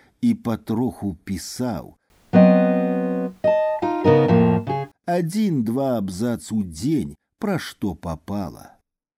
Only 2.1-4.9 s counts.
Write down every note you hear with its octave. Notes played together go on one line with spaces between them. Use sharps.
F#3 B3 C4 D#5
D#5 A5
D#4 F4 F5
C#3 B3 D#4 A#4
F2 A2 F3 A#3
C#3 G#4